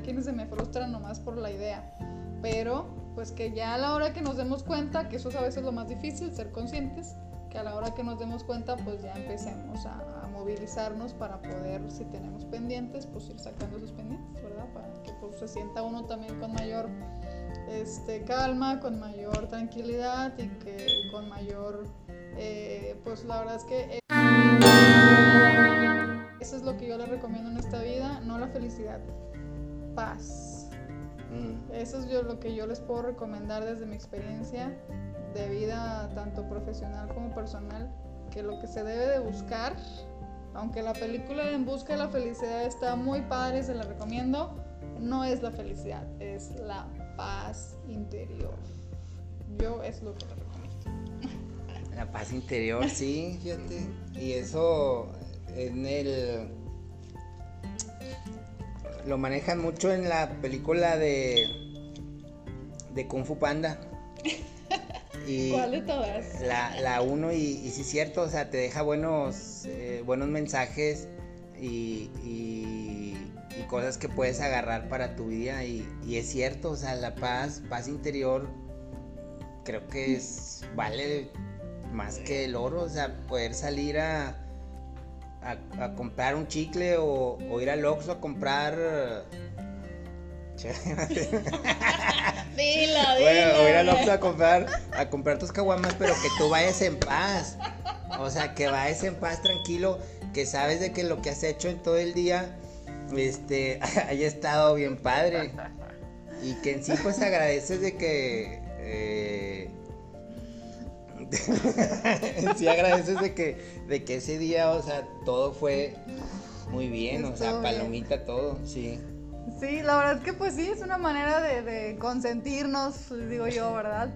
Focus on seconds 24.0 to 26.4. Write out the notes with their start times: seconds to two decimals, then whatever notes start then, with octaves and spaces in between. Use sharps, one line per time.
24.11 B2 A#3 D4
24.62 G2 D#4 A5